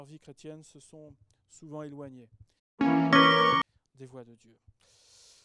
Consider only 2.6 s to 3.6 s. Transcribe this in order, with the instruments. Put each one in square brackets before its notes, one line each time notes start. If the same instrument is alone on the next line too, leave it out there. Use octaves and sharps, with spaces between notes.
[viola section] E3 A#3 [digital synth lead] C#4
[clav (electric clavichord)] C#4 B4 [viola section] A#4 [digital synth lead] C#6 [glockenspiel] D6 A#6 G7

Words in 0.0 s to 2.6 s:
vie chrétienne, se sont souvent éloignées